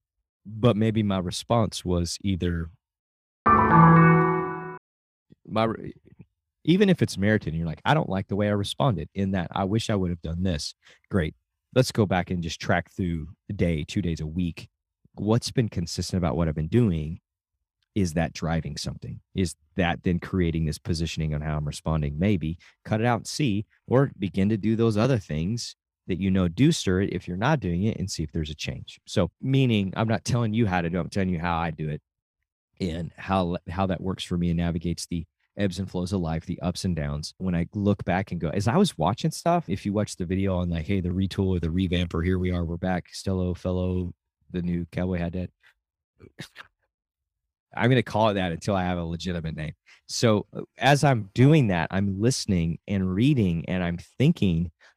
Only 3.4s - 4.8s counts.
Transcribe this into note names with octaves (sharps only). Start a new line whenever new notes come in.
A3 D6
B5
E3 A5
B5
F#4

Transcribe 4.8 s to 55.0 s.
my, even if it's merited, and you're like, I don't like the way I responded in that I wish I would have done this. Great. Let's go back and just track through a day, two days a week. What's been consistent about what I've been doing? is that driving something? Is that then creating this positioning on how I'm responding? Maybe cut it out and see, or begin to do those other things that you know do stir it if you're not doing it and see if there's a change. So, meaning I'm not telling you how to do it, I'm telling you how I do it and how how that works for me and navigates the ebbs and flows of life, the ups and downs. When I look back and go, as I was watching stuff, if you watch the video on like, hey, the retool or the revamp, or here we are, we're back, Stello fellow, the new cowboy hat dad. I'm going to call it that until I have a legitimate name. So uh, as I'm doing that, I'm listening and reading and I'm thinking,